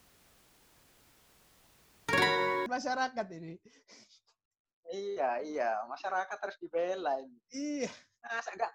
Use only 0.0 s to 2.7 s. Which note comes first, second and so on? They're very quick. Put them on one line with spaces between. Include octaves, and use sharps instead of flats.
A#4 C#5 F#4 B5